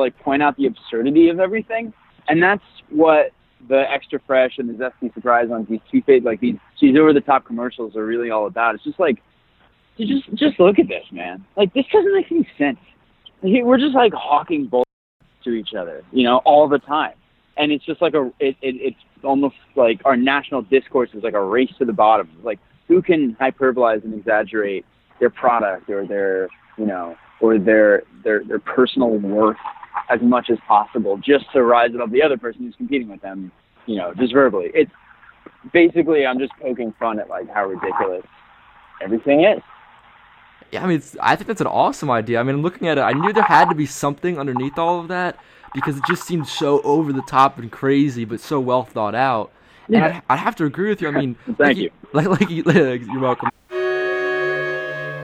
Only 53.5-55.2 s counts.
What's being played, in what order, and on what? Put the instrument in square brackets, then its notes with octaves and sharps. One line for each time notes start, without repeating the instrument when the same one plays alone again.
[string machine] D3 C5 [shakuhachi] F#4 [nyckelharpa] C#5 D#5